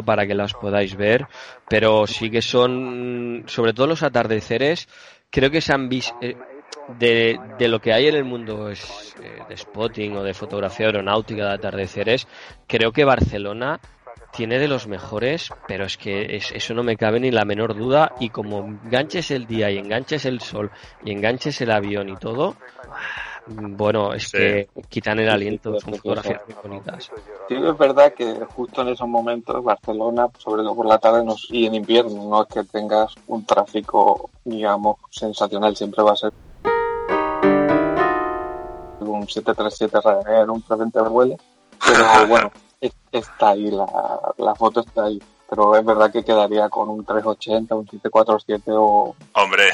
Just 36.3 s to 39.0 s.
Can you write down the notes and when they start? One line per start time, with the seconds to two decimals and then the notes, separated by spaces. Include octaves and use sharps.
36.65 G#4 A#4
37.09 D#4 G4 B4 C#5
37.42 D3 G3 G4
37.69 D#3 E4 B4
37.96 F4 F#4 A4 D#5